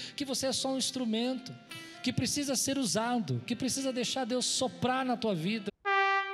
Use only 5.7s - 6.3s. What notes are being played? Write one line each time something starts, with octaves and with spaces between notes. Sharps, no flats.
G4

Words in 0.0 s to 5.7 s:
que você é só um instrumento que precisa ser usado, que precisa deixar Deus soprar na tua vida.